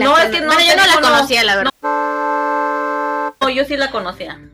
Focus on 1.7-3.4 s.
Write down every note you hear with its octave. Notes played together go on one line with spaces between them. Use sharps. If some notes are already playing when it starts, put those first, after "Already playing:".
D4 A4 C5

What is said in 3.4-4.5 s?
No, yo sí la conocía.